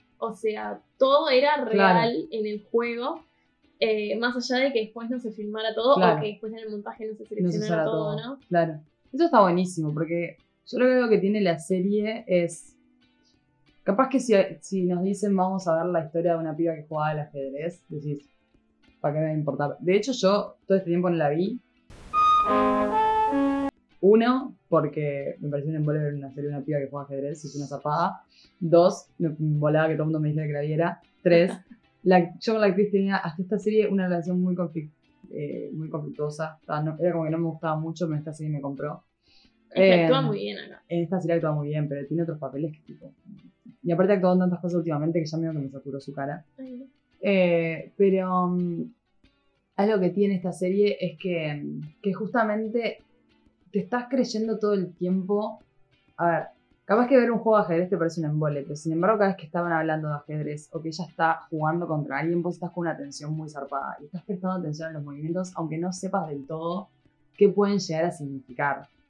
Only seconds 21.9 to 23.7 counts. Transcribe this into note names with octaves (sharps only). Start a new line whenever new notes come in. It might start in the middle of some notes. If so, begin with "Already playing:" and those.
D#6
G#3 C4
A4
C#4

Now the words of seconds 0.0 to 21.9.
O sea, todo era real Claro. en el juego. eh, más allá de que después no se filmara todo Claro. o que después en el montaje no se no se seleccionara todo, todo. ¿no? Claro. Eso está buenísimo, porque yo creo que algo que tiene la serie es. Capaz que si, si nos dicen vamos a ver la historia de una piba que jugaba al ajedrez, decís, ¿para qué me va a importar? De hecho, yo todo este tiempo no la vi.